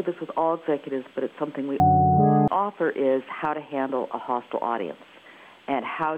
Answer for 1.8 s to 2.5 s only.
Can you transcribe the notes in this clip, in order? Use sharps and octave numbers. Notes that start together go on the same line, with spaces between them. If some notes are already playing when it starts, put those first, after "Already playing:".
Already playing: F#2 D3 F#3 F#5
D3 G#3 D4 G#4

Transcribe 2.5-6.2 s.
offer is how to handle a hostile audience and how